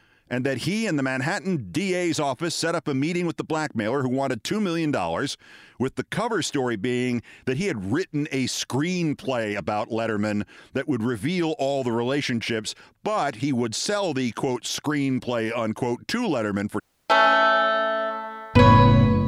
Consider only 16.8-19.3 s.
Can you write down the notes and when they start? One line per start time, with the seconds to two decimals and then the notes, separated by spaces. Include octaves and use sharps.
17.10 A3 C#4
18.55 F#1 A2 B3 B4 C#5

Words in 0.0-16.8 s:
and that he and the Manhattan DA's office set up a meeting with the blackmailer who wanted $2 million, with the cover story being that he had written a screenplay about Letterman that would reveal all the relationships, but he would sell the quote screenplay unquote to Letterman for